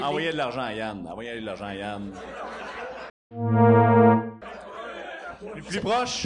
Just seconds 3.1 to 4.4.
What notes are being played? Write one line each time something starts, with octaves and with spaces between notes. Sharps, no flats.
A2 A#3